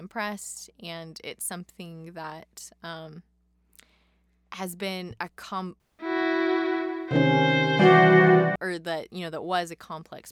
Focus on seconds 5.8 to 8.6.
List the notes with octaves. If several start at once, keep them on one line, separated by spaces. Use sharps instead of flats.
E4 F#4
C3 D#3 C#4 C5
E3 G3 F#4 D5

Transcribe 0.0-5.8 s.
impressed. And it's something that um, has been a com